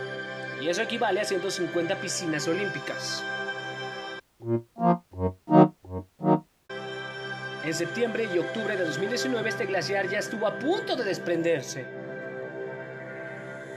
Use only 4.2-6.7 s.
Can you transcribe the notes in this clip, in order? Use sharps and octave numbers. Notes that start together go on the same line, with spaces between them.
A#2
F3 A#3
F#2
D#3 F#3 A#3 D#4
F#2
D#3 F#3 A#3 D#4